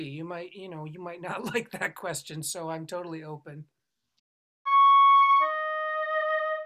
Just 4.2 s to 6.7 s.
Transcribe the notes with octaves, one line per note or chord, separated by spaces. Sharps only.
C#6
D#5